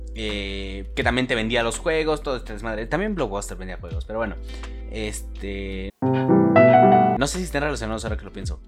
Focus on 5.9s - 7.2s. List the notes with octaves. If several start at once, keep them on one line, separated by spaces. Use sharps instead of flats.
C3
E3 G3
B2 E5
F#5
G3
F#5